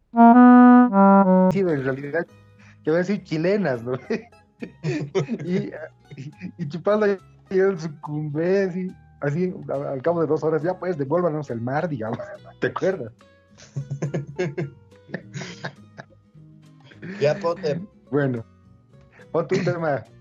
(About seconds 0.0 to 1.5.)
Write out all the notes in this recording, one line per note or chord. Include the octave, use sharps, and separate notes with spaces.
A#3
B3
G3
F#3